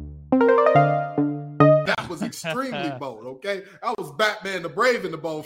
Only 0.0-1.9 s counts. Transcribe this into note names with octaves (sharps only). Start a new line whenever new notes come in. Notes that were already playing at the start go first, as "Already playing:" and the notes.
Already playing: D2
C4
A#4
C5
D5
D#5
D3 F5
D3
D3 D#5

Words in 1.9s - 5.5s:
That was extremely bold. Okay, I was Batman the Brave in the bold.